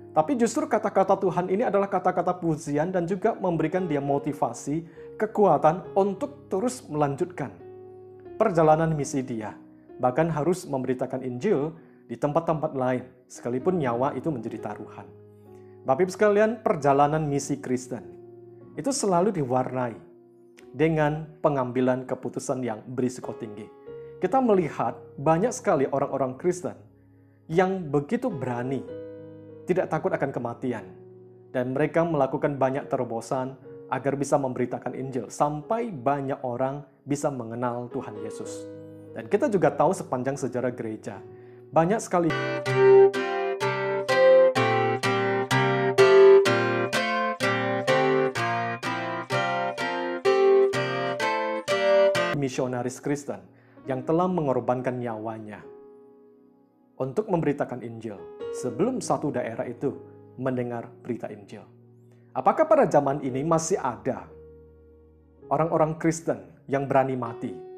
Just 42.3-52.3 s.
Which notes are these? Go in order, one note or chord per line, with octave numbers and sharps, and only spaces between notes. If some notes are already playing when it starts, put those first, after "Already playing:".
Already playing: C3 E3 A3 D4
C3 G3 C4 G4
G3 C4 F4
C3 G3 D4 A4
F3 C4 G4 C5
A#2 A3 C4 G4
A#2 G3 C4
C3 G3 A#3
F3 A3 E4 G4
A#2 G3 C4 F4
A3 D4 F4 C5
A#2 G3 C4
D3 A3 C4 G4
A#2 F3 A#3 F4
A#2 F3 C4 E4
C3 G3 C4 F4
F3 C4 F4 A#4
A3 C4 G4
C3 F3 A#3 D4
A3 E4 A4 C5
G3 A#3 D4
F3 A3 D4